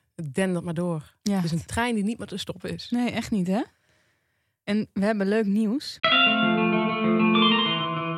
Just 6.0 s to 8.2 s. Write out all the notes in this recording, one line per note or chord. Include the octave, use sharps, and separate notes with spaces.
E5
C4 F5
A3
F3
A3
A3
A3
F3
A3
A#3 D6
C6
A#3 A#5
C6
E3
E3
E3